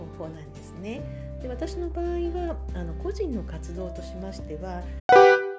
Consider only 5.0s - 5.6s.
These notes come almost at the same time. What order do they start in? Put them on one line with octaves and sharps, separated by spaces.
F#5 B4 G4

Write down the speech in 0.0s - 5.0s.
方法なんですね。で私の場合はあの個人の活動としましては